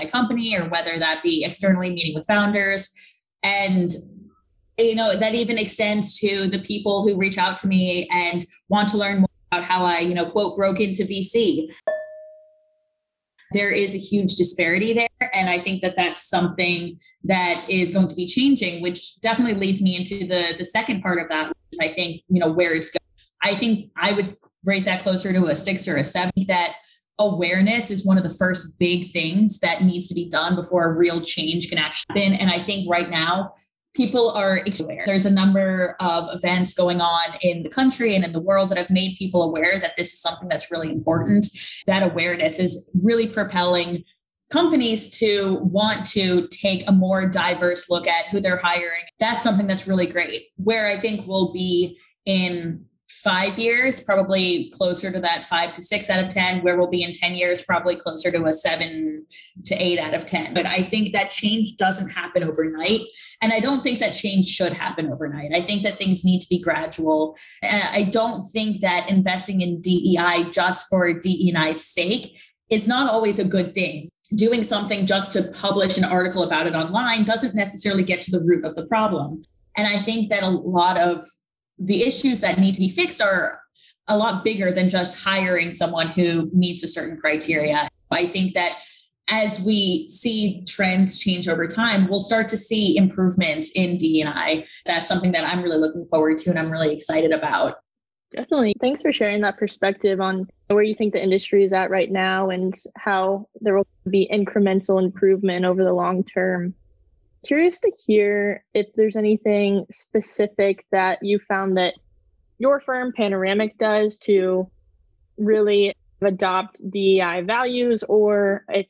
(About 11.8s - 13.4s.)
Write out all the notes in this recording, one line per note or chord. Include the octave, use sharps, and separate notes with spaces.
D#5